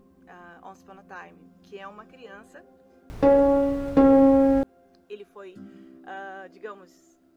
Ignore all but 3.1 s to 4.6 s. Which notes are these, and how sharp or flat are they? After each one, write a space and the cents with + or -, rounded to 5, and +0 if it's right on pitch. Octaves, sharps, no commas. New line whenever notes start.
C#4 +10
C#4 -35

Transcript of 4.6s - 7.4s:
Ele foi, uh, digamos,